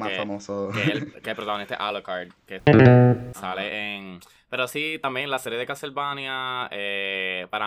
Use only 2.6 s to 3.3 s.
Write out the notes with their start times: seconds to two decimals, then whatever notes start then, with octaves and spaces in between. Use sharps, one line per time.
2.67 D3
2.73 A2
2.79 C3
2.85 B2